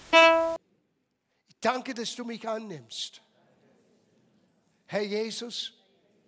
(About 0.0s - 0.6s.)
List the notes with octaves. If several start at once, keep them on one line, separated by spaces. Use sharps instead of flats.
E4